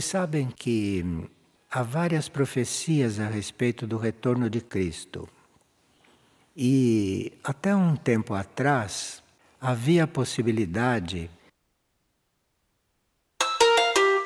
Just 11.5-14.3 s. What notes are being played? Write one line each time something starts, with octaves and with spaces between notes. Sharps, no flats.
E6
A#4
F5
G4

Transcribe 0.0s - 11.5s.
sabem que há várias profecias a respeito do retorno de Cristo. E até um tempo atrás havia a possibilidade